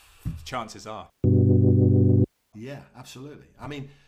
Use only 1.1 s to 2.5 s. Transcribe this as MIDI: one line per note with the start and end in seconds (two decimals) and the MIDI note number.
1.24 2.24 43
1.24 2.24 47